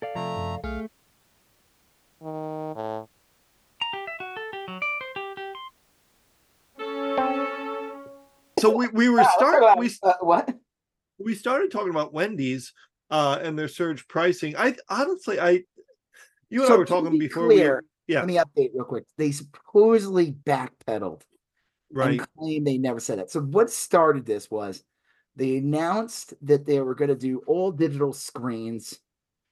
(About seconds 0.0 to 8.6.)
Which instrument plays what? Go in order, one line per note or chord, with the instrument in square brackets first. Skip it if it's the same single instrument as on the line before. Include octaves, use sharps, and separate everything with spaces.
[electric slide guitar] A4 D5 F5
[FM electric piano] C3 F3 [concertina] A3 A#5
[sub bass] F#2
[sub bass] B1 [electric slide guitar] A3 [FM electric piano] G#4 [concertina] F5
[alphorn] D#3
A2
[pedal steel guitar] A#5
G4
E5
F#4
A4
G4
F#3
D5
C5
G4
G4
C6
[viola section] C#4 [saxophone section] A4
[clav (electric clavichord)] C4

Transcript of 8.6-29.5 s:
So we, we were Yeah, let's start we uh, what? we started talking about Wendy's uh and their surge pricing. I honestly I you and I were talking be before we yeah. Let me update real quick. They supposedly backpedaled right. and claim they never said that. So what started this was they announced that they were going to do all digital screens